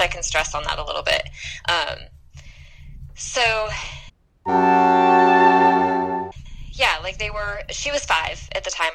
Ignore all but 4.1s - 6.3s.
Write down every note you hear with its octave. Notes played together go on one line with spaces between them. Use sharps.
F#2 F#4 G4 A5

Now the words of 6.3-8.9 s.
yeah, like they were. She was five at the time.